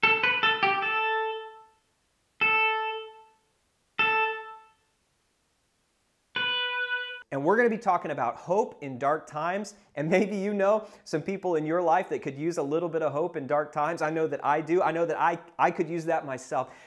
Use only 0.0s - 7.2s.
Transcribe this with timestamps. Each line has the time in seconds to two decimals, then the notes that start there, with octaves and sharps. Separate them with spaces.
0.03 A4
0.24 B4
0.43 A4
0.63 G4
0.82 A4
2.41 A4
3.99 A4
6.36 B4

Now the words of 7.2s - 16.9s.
And we're going to be talking about hope in dark times. And maybe you know some people in your life that could use a little bit of hope in dark times. I know that I do. I know that I, I could use that myself.